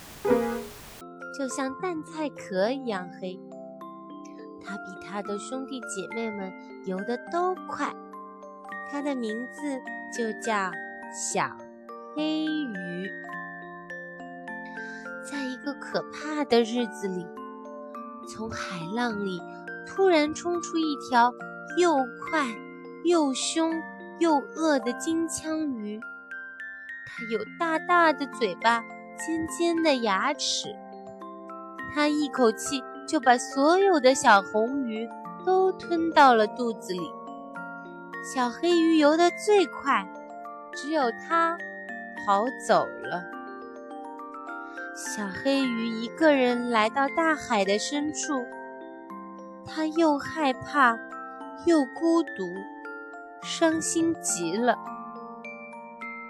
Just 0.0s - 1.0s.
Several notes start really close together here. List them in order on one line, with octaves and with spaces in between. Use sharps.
G#4 B4 A#3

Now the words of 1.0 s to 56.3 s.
就像蛋菜壳一样黑。它比它的兄弟姐妹们游得都快。它的名字就叫小黑鱼。在一个可怕的日子里，从海浪里突然冲出一条又快又凶又饿的金枪鱼。它有大大的嘴巴，尖尖的牙齿。它一口气就把所有的小红鱼都吞到了肚子里。小黑鱼游得最快，只有它跑走了。小黑鱼一个人来到大海的深处，它又害怕又孤独，伤心极了。